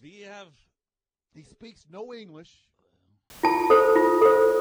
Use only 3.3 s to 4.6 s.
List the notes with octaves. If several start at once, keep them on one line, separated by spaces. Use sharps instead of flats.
F4 A5
A4 C5
F4
A4 C5